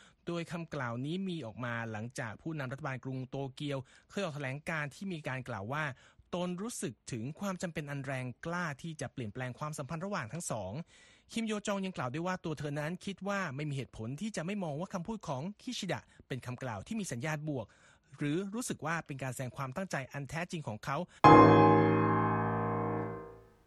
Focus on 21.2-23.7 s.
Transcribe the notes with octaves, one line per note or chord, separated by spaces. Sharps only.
A1 D#3 G#5 C6